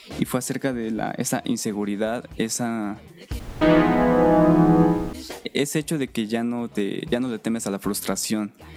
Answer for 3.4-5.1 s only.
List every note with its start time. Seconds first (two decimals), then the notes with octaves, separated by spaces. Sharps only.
3.61 E3 F3 G#3 B3 D#4